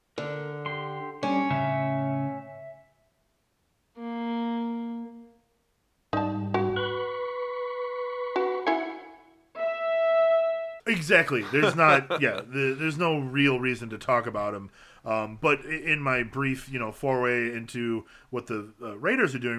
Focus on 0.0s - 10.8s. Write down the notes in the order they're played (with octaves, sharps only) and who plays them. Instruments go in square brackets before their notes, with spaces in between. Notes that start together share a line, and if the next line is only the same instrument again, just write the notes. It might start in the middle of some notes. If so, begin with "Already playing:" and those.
[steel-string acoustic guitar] D3 [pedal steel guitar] A#4
[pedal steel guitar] G4 C6
[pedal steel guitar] G3 D4 [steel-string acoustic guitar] C#4
[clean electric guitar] A2 C#3 [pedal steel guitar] E5
[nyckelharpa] A#3
[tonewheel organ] G#2 G3 [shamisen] D#4 A5
[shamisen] F#4
[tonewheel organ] B4 B5 C#6
[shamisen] F#4
[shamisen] E4 G#5 [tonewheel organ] F#5
[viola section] E5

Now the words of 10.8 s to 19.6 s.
Exactly. There's not. yeah. The, there's no real reason to talk about him. Um, but in my brief, you know, foray into what the uh, Raiders are doing